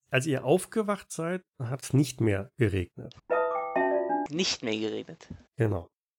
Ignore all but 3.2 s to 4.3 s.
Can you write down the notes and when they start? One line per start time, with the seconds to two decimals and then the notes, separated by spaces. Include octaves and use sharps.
3.30 E4 B4 E5 A5 D#6
3.51 G5 D6
3.75 C#4 F#4 E5 A5 C6
3.91 F4 D5
4.09 D4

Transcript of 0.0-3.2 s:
als ihr aufgewacht seid, hat es nicht mehr geregnet.